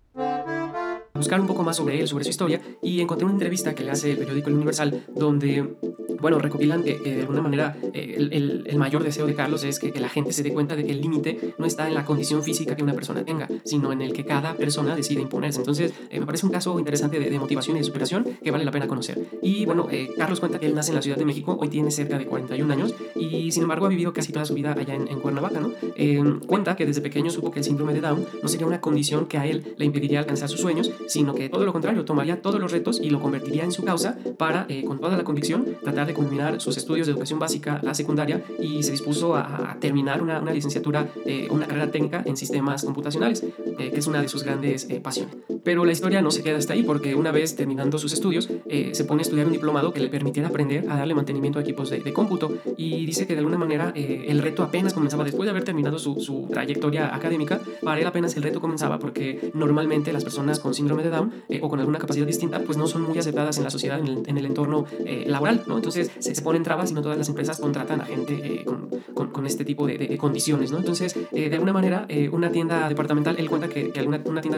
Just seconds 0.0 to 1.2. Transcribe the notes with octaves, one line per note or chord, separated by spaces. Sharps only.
D3 C4
D3 E4
A3 F4